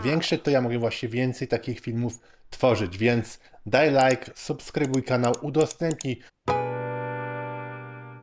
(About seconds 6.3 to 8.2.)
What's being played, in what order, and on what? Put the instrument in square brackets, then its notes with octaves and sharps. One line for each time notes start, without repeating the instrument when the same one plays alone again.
[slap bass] B2 [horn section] G3 A#3 D4 [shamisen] G#4 G#5 [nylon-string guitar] B4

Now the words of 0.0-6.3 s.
większy, to ja mogę właśnie więcej takich filmów tworzyć, więc daj like, subskrybuj kanał, udostępnij